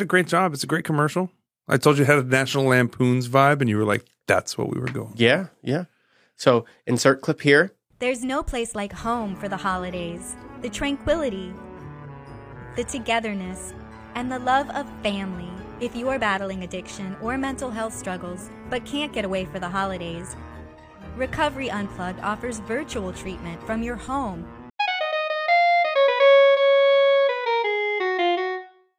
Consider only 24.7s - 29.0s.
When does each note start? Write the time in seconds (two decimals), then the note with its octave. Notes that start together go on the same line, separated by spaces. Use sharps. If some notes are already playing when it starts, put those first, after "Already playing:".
24.79 G#5
24.87 F#5
25.01 D#5
25.12 D#5
25.30 D#5
25.48 F5
25.84 D#5
25.96 C#5
26.08 B4
26.20 C#5
26.56 C#5
27.29 B4
27.46 A#4
27.64 G#4
28.00 F#4
28.19 F4
28.37 F#4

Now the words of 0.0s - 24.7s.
a great job. It's a great commercial. I told you it had a National Lampoon's vibe, and you were like, "That's what we were going." Yeah, yeah. So insert clip here. There's no place like home for the holidays. The tranquility, the togetherness, and the love of family If you are battling addiction or mental health struggles but can't get away for the holidays, Recovery Unplugged offers virtual treatment from your home,